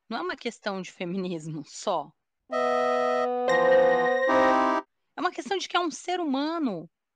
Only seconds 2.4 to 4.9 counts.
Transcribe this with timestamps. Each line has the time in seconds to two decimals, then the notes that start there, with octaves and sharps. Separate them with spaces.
2.52 B3 D#5 E5
3.48 E3 F3 C5 A#6
4.28 C4 D#4 E4 G4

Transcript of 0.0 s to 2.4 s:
Não é uma questão de feminismo só.